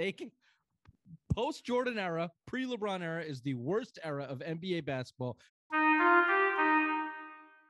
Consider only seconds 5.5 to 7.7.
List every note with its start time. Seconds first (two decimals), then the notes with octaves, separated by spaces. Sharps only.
5.71 D#4
5.99 F4
6.28 G4
6.57 D#4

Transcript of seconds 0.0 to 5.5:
Taking post Jordan era, pre LeBron era is the worst era of NBA basketball.